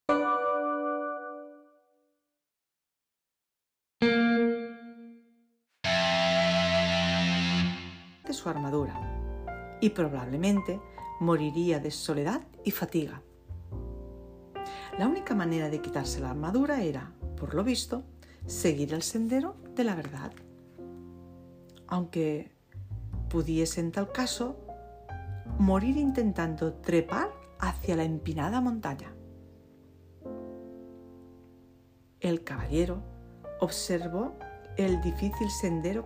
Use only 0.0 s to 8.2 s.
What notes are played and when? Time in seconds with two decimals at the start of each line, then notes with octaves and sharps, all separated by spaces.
0.09 D4 B4 D5 F#5 D6 F#6
4.02 A#3
5.85 F2 E5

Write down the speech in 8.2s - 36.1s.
de su armadura y probablemente moriría de soledad y fatiga. La única manera de quitarse la armadura era, por lo visto, seguir el sendero de la verdad. Aunque pudiese en tal caso morir intentando trepar hacia la empinada montaña. El caballero observó el difícil sendero